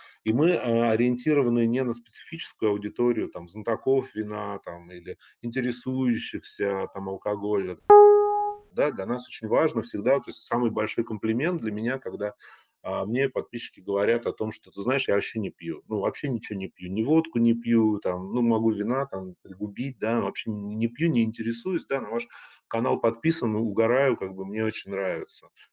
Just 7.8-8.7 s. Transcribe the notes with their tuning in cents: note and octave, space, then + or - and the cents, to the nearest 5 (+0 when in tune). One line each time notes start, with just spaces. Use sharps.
G#4 -10